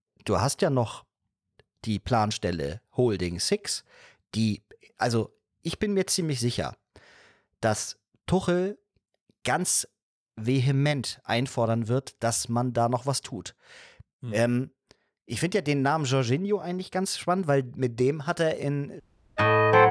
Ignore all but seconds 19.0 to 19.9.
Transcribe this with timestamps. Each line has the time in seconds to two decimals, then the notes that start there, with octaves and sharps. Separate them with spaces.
19.38 A2 D#5 A5
19.73 F#3 A4 C5 G5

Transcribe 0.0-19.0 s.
du hast ja noch die Planstelle Holding Six, die, also ich bin mir ziemlich sicher, dass Tuchel ganz vehement einfordern wird, dass man da noch was tut. Hm. Ähm, Ich finde ja den Namen Jorginho eigentlich ganz spannend, weil mit dem hat er in